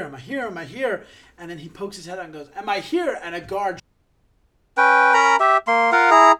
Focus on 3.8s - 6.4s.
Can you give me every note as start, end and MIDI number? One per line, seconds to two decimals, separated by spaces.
4.77 5.14 61
4.77 5.14 71
4.77 5.14 79
5.14 5.36 61
5.14 5.36 70
5.14 5.36 82
5.14 5.36 83
5.40 5.57 67
5.40 5.57 76
5.67 5.91 58
5.67 5.91 84
5.92 6.10 65
5.92 6.10 70
5.92 6.10 77
5.92 6.10 78
6.11 6.32 64
6.11 6.32 68
6.11 6.32 82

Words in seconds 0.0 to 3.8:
Am I here? Am I here?" And then he pokes his head out and goes, "Am I here?" And a guard